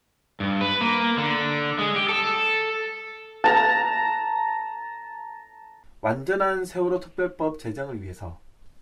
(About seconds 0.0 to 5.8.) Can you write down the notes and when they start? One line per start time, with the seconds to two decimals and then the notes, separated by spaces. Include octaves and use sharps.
0.40 G2
0.61 B4
0.81 A#3
1.18 D3
1.79 G#3
1.96 G4
2.09 A4
3.44 A5 A#5